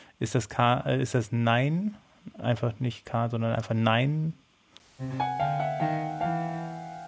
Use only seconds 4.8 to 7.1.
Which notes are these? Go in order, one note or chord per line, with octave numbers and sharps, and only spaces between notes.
C3
F#5 G#5
D3 F5 G5
E5 F#5
D#3 F5 G5
E3 F5 G5